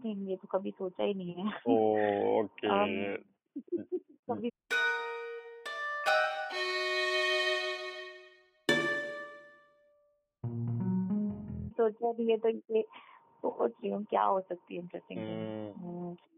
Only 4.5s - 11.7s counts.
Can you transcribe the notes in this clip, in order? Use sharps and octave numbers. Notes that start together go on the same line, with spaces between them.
A#4 F#5 D#6
D5
D#5 F#5 G5 E6
F#4 D#5
D5
A#2
A#2
F#3
G#3
F#1
E1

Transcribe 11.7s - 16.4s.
सोचा नहीं है तो इसे सोच रही हूँ क्या हो सकती है इंटरेस्टिंग Hmm.